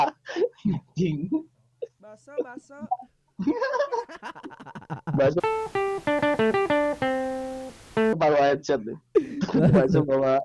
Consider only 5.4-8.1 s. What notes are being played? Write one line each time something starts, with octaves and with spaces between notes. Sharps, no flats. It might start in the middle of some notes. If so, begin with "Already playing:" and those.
A4
G4
D4
D4
A3
G4
D4
C4
A3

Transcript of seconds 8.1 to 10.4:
bawa headset nih bakso bawa